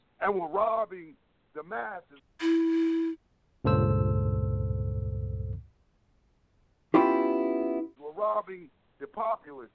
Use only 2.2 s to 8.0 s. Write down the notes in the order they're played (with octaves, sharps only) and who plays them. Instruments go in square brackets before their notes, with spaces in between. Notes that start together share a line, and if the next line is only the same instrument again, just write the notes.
[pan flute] E4
[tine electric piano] C#2 G2 A#2 A4 C5 E6
[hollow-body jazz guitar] B3 C#4 E4 F4 G4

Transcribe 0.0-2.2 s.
and were robbing the masses,